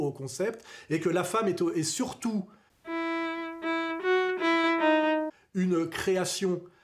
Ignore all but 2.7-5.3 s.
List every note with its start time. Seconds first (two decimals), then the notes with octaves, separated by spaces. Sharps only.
2.87 E4
3.63 E4
4.02 F#4
4.40 E4
4.79 D#4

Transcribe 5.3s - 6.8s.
une création